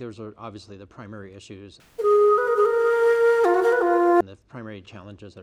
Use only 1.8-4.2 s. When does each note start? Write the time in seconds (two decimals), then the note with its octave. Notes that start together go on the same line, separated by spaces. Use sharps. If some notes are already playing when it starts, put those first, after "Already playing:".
1.98 A#4
2.03 G#4
2.38 B4
2.47 A#4
2.56 G#4
2.65 A#4
3.45 F4
3.54 F#4
3.63 A#4
3.72 B4
3.81 F4